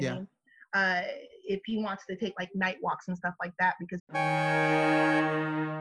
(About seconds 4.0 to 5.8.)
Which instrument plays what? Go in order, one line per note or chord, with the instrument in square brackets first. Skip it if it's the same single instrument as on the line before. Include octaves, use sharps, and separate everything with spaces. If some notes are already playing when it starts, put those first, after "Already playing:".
[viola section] D#3 [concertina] C#5 G5 G#5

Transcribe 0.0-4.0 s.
Yeah. mean? Uh, if he wants to take like night walks and stuff like that because